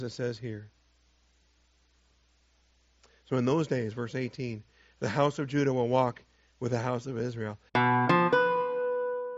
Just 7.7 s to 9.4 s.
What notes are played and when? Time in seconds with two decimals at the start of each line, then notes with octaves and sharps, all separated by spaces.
7.75 B2
8.09 F3
8.33 B4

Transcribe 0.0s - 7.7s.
it says here. So in those days, verse 18, the house of Judah will walk with the house of Israel,